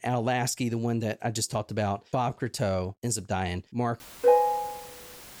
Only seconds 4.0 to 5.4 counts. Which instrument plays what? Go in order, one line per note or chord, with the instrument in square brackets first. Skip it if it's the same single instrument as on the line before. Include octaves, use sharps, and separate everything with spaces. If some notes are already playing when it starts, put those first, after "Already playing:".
[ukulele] B4 C5 D#5 G#5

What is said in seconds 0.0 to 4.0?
Al Laski, the one that I just talked about, Bob Crotteau ends up dying, Mark